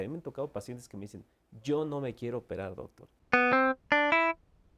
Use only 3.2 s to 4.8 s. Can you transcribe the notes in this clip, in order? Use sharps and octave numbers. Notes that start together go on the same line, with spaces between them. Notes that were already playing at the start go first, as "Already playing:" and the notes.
B3
C4
D4
E4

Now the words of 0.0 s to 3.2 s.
A mí me han tocado pacientes que me dicen, yo no me quiero operar, doctor.